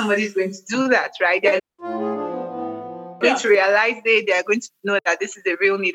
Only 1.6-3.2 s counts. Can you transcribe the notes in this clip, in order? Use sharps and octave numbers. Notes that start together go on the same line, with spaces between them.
A2 F4
G#4
F3 D4
B3
A2 B3
F3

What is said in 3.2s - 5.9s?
going to realize they, they are going to know that this is a real need